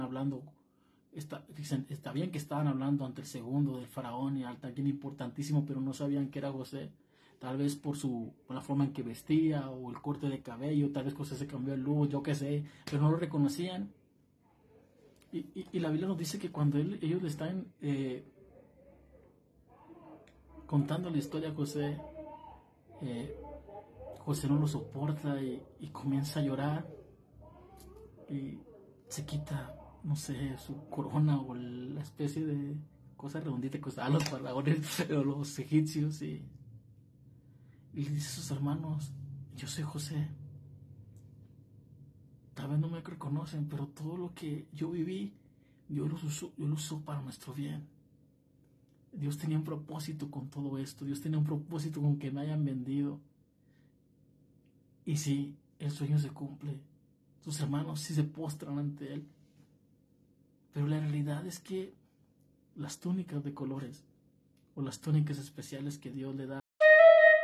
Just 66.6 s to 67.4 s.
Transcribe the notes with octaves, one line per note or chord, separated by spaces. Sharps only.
D#5
E5
D#5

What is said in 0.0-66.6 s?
hablando Está, está bien que estaban hablando ante el segundo del faraón y alguien importantísimo, pero no sabían que era José. Tal vez por, su, la forma en que vestía o el corte de cabello, tal vez José se cambió el luz, yo qué sé, pero no lo reconocían. Y, la Biblia nos dice que cuando ellos le están eh, contando la historia a José, eh, José no lo soporta y, y comienza a llorar y se quita no sé, su corona o la especie de cosa redondita que usaban los faraones o los egipcios y, le dice a sus hermanos, yo soy José. Tal vez no me reconocen, pero todo lo que yo viví, Dios lo usó, Dios lo usó para nuestro bien. Dios tenía un propósito con todo esto. Dios tenía un propósito con que me hayan vendido. Y si el sueño se cumple, sus hermanos si se postran ante Él. Pero la realidad es que las túnicas de colores o las túnicas especiales que Dios le da